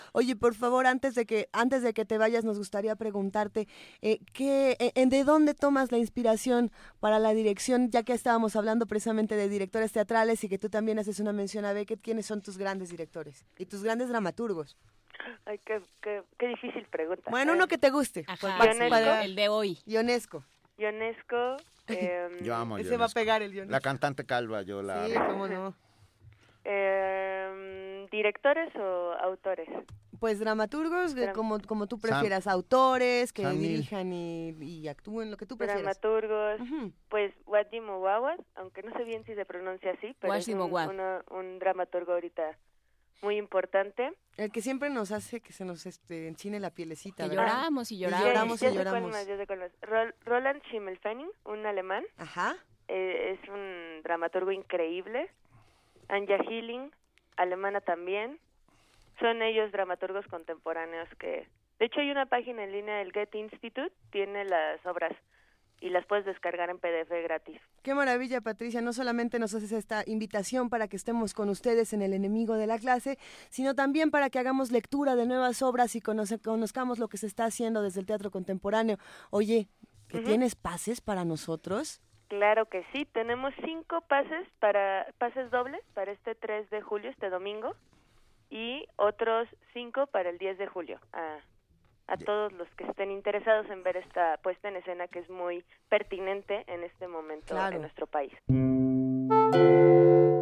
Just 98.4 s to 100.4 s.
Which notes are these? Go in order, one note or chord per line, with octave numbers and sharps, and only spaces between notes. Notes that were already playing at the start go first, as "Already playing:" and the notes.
C3
A4
D3 F4 C5 F#5